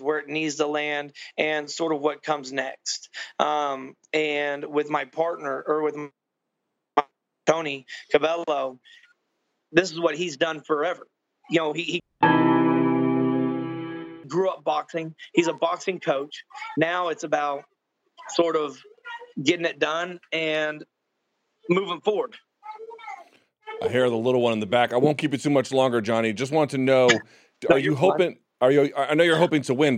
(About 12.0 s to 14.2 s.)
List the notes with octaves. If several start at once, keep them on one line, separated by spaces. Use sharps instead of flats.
C3 E3 D#4 B4 A5